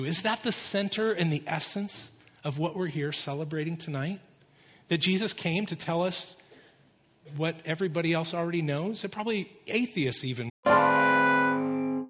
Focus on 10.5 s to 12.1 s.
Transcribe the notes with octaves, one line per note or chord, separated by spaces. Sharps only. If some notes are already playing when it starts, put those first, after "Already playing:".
C4 F4 G#4 B4 D5 A5